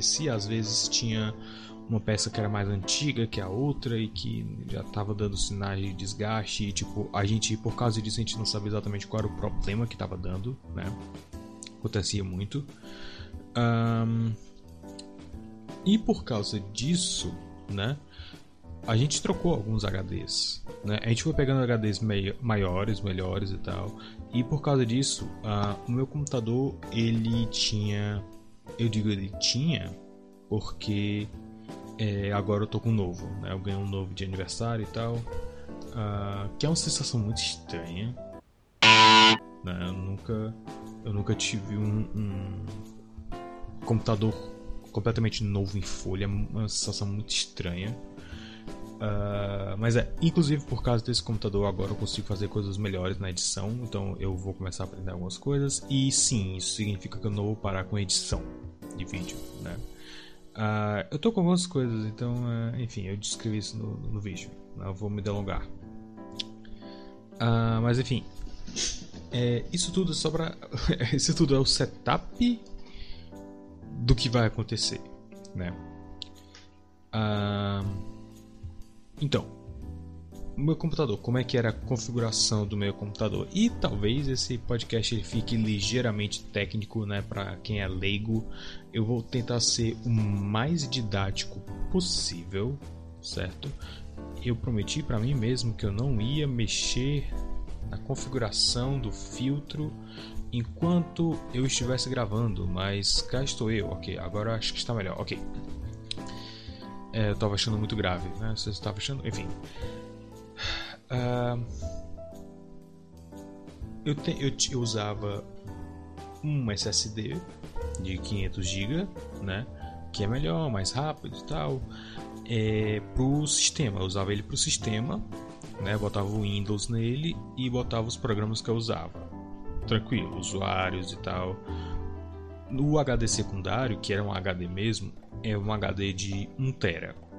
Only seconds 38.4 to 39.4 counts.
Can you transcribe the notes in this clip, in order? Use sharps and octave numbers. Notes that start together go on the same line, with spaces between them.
A2 B5